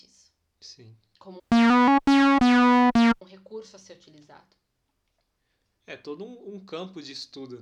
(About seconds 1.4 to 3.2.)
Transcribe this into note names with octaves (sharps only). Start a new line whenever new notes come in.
A#3
B3
C#4
C#4
B3
A#3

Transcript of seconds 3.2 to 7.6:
um recurso a ser utilizado. É todo um, um campo de estudo,